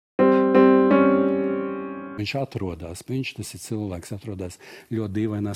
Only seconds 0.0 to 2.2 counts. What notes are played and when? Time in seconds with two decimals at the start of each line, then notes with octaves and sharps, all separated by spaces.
0.19 G3 C4
0.55 G3 C4
0.90 G3 C#4